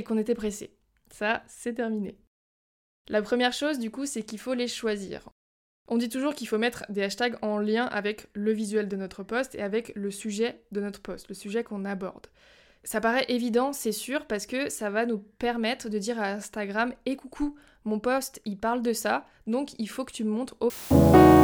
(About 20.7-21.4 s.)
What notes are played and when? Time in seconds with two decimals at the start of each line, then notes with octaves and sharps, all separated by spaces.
20.91 E2 C#3 E3 G#3
21.14 D#4 F#4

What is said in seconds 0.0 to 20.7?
qu'on était pressé. Ça, c'est terminé. La première chose, du coup, c'est qu'il faut les choisir. On dit toujours qu'il faut mettre des hashtags en lien avec le visuel de notre post et avec le sujet de notre post, le sujet qu'on aborde. Ça paraît évident, c'est sûr, parce que ça va nous permettre de dire à Instagram Et coucou, mon post, il parle de ça, donc il faut que tu montres aux